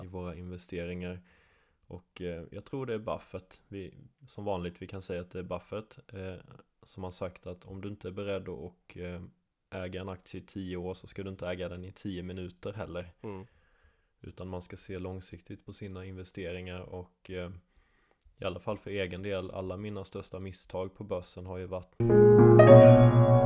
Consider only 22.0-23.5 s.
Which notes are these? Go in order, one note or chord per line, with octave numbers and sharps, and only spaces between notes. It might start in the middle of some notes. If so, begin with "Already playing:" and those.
Already playing: A#2
G#3
A#2
D#5
B2 C#5